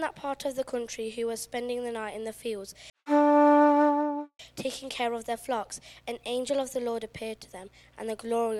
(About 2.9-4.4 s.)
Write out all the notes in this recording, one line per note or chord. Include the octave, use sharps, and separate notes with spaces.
D4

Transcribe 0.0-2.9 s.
that part of the country who were spending the night in the fields,